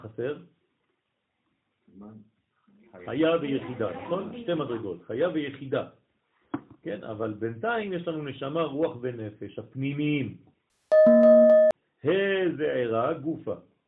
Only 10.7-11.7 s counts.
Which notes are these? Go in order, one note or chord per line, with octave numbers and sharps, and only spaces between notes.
D#5
A#3
D#5
D#5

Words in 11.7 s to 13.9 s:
ה' זה ערה, גופה.